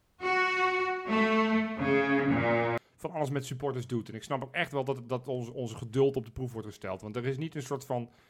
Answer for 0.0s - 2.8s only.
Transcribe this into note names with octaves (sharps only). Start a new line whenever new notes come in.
F#4
A3
C#3
A#2